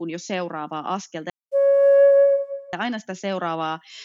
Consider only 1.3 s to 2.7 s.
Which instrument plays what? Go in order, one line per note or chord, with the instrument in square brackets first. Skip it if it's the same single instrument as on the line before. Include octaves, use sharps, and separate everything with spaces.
[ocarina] C#5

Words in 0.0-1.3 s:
kuin jo seuraavaa askelta